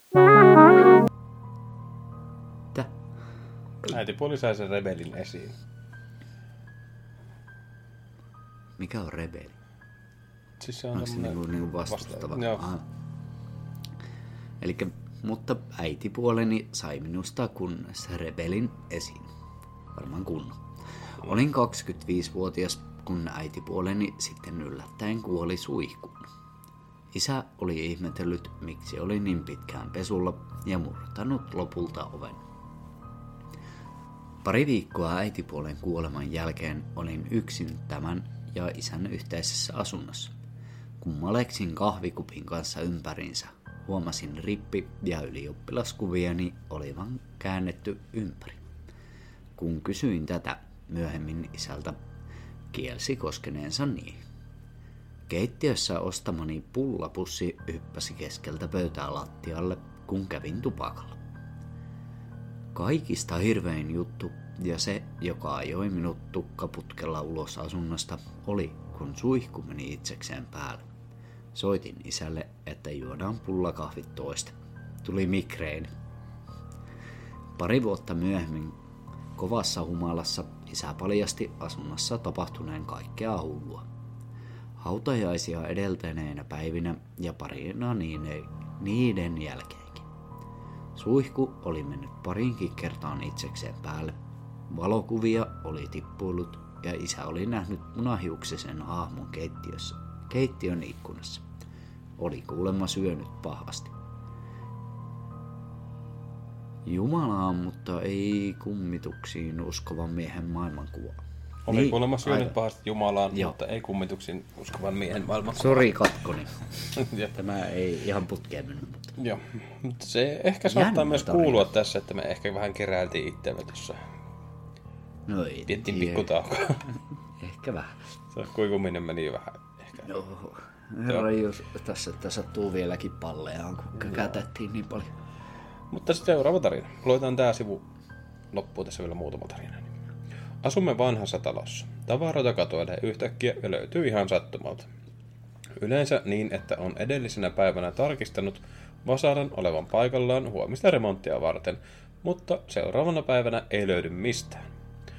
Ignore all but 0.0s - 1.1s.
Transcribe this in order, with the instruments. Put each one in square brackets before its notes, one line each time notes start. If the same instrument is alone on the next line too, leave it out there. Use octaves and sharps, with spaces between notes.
[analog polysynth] C#3 [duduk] F#4
[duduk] G#4
[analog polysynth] G#3
[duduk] F#4
[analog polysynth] A#3 [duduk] D#4
[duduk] F#4
[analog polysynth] A#3
[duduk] F#4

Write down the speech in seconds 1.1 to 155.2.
Äitipuoli sai sen rebelin esiin. Mikä on rebeli? Siis se on Onko se niinku, niinku vastustava? vasta- Joo. Aha. Elikkä, mutta äitipuoleni sai minusta kunnes rebelin esiin. Varmaan kunnon. Olin 25-vuotias, kun äitipuoleni sitten yllättäen kuoli suihkuun. Isä oli ihmetellyt, miksi oli niin pitkään pesulla ja murtanut lopulta oven. Pari viikkoa äitipuolen kuoleman jälkeen olin yksin tämän ja isän yhteisessä asunnossa. Kun maleksin kahvikupin kanssa ympärinsä, huomasin rippi- ja ylioppilaskuviani olivan käännetty ympäri. Kun kysyin tätä myöhemmin isältä, kielsi koskeneensa niihin. Keittiössä ostamani pullapussi hyppäsi keskeltä pöytää lattialle, kun kävin tupakalla. Kaikista hirvein juttu ja se, joka ajoi minut tukkaputkella ulos asunnosta, oli, kun suihku meni itsekseen päälle. Soitin isälle, että juodaan pullakahvit toista. Tuli mikreeni. Pari vuotta myöhemmin kovassa humalassa isä paljasti asunnossa tapahtuneen kaikkea hullua. Hautajaisia edeltäneinä päivinä ja parina niiden, niiden jälkeenkin. Suihku oli mennyt parinkin kertaan itsekseen päälle. Valokuvia oli tippuillut ja isä oli nähnyt munahiuksisen hahmon keittiössä, keittiön ikkunassa. Oli kuulemma syönyt pahasti. Jumalaan, mutta ei kummituksiin uskovan miehen maailmankuva. Oli niin, kuulemma syönyt aivan. pahasti Jumalaan, Joo. mutta ei kummituksiin uskovan miehen maailman. Sori katkoni. Ja- Tämä ei ihan putkeen mennyt, mutta... Joo, mutta se ehkä saattaa Jännä myös tarina. kuulua tässä, että me ehkä vähän keräiltiin itseämme tuossa. No ei Piettiin pikkutaukoa. Ehkä vähän. Se kuivuminen meni vähän ehkä. Joo. Herra jos tässä että sattuu vieläkin palleaan, kun käkätettiin niin paljon. Mutta sitten seuraava tarina. Luetaan tämä sivu loppuun tässä vielä muutama tarina. Asumme vanhassa talossa. Tavaroita katoilee yhtäkkiä ja löytyy ihan sattumalta. Yleensä niin, että on edellisenä päivänä tarkistanut vasaran olevan paikallaan huomista remonttia varten, mutta seuraavana päivänä ei löydy mistään.